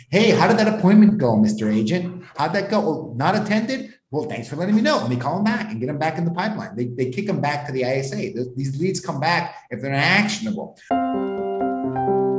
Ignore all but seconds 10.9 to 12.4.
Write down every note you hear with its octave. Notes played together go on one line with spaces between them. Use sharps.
C4 F5
G3
G3
C4 F5
C3
G5
G3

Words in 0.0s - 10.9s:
Hey, how did that appointment go, Mr. Agent? How'd that go? Oh, not attended? Well, thanks for letting me know. Let me call them back and get them back in the pipeline. They, they kick them back to the ISA. These leads come back if they're not actionable.